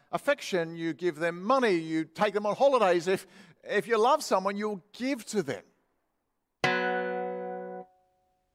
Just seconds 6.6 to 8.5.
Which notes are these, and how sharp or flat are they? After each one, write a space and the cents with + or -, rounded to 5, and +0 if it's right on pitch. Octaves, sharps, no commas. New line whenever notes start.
F#3 -5 B3 +0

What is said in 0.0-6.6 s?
affection, you give them money, you take them on holidays. If, if you love someone, you'll give to them.